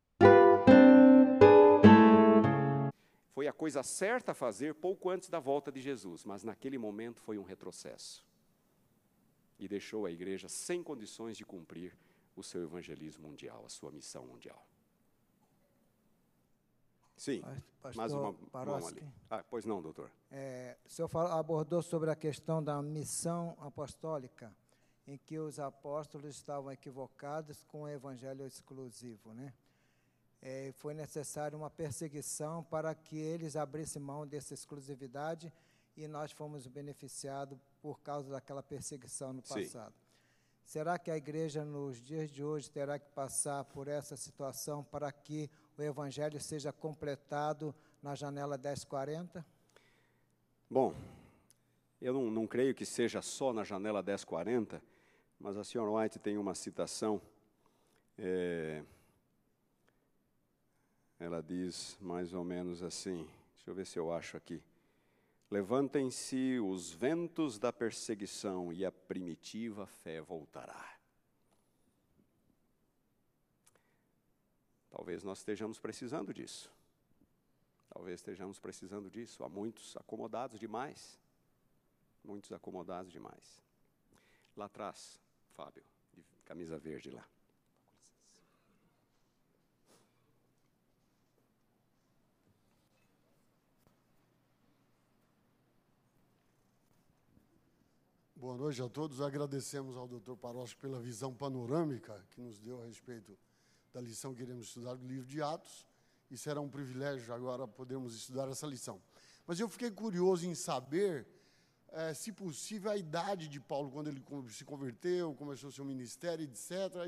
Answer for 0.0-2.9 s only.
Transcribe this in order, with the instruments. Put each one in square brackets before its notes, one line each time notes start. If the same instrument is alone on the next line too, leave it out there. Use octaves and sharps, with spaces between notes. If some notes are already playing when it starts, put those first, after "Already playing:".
[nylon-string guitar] F4 G4 B4
C4 D4
D4 G#4 B4
G#3 A3 E4 A4
C#3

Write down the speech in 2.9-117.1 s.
Foi a coisa certa a fazer pouco antes da volta de Jesus, mas naquele momento foi um retrocesso. E deixou a igreja sem condições de cumprir o seu evangelismo mundial, a sua missão mundial. Sim, Pastor mais uma mão ali. Ah, pois não, doutor. É, o senhor falou, abordou sobre a questão da missão apostólica, em que os apóstolos estavam equivocados com o evangelho exclusivo, né? É, foi necessária uma perseguição para que eles abrissem mão dessa exclusividade e nós fomos beneficiados por causa daquela perseguição no passado. Sim. Será que a igreja nos dias de hoje terá que passar por essa situação para que o evangelho seja completado na janela 1040? Bom, eu não, não creio que seja só na janela 1040, mas a senhora White tem uma citação. É, ela diz mais ou menos assim: deixa eu ver se eu acho aqui. Levantem-se os ventos da perseguição e a primitiva fé voltará. Talvez nós estejamos precisando disso. Talvez estejamos precisando disso. Há muitos acomodados demais. Muitos acomodados demais. Lá atrás, Fábio, de camisa verde lá. Boa noite a todos. Agradecemos ao Dr. Parócio pela visão panorâmica que nos deu a respeito da lição que iremos estudar do livro de Atos, e será um privilégio agora podermos estudar essa lição. Mas eu fiquei curioso em saber, é, se possível, a idade de Paulo, quando ele se converteu, começou seu ministério, etc.,